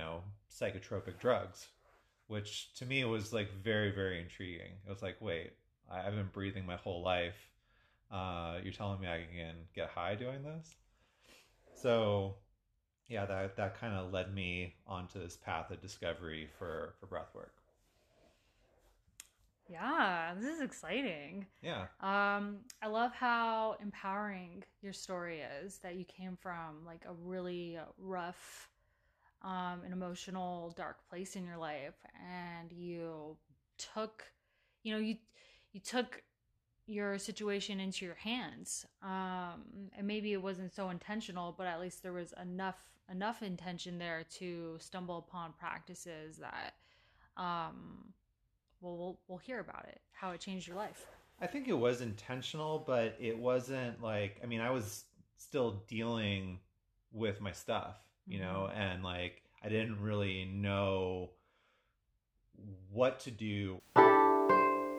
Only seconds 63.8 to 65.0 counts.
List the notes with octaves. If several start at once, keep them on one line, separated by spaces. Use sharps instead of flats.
D4 E4 G4 A4
C5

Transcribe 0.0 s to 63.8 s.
know psychotropic drugs which to me was like very very intriguing it was like wait i've been breathing my whole life Uh, you're telling me I can get high doing this? So, yeah, that that kind of led me onto this path of discovery for for breath work. Yeah, this is exciting. Yeah. Um, I love how empowering your story is that you came from like a really rough um an emotional dark place in your life and you took you know you you took your situation into your hands. Um and maybe it wasn't so intentional but at least there was enough enough intention there to stumble upon practices that um well we'll, we'll hear about it how it changed your life. I think it was intentional, but it wasn't like I mean, I was still dealing with my stuff, you know, and like I didn't really know what to do